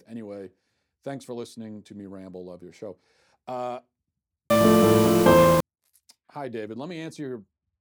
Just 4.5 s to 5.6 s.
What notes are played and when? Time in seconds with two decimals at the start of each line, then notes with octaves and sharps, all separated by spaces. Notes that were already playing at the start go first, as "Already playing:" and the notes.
Already playing: A2 D5
4.61 F3 A3
4.82 A2
5.04 F3 A3
5.26 E2 C5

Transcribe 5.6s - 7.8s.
hi, David. Let me answer your,